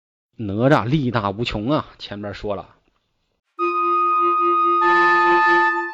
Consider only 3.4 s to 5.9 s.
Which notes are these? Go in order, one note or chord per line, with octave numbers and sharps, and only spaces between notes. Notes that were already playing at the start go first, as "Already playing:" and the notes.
F4 D#6
F4 A5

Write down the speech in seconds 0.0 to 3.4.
哪吒力大无穷啊！前面说了，